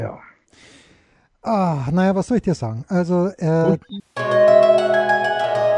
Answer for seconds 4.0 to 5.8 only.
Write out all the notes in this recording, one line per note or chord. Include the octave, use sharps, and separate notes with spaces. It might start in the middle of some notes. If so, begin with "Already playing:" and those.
B2 G#3 C#5
D#5
E5
E5
F#5
G#5
G#5
F#5
A#2 G#3 E5
D#5